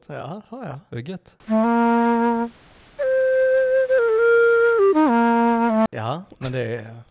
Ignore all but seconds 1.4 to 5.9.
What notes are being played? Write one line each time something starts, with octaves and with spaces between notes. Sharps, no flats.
A3
A#3
D5
C5
C5
A#4
A4
A#4
G4
D#4
A#3
A3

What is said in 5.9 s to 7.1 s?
Ja, men det är,